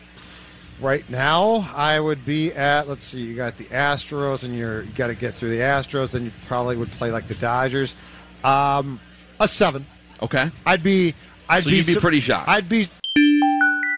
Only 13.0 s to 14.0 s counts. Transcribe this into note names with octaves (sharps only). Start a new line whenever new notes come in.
G7
D4
G5
F#6
B6